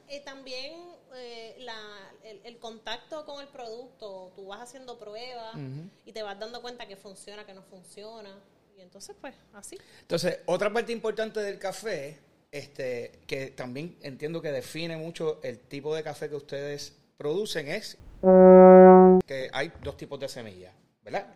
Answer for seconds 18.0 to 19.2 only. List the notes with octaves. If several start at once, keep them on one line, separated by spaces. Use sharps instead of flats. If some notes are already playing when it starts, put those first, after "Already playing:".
F#3